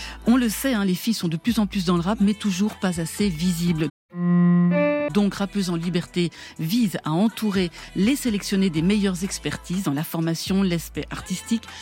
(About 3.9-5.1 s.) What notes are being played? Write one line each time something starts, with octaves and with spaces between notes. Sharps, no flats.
F3
D4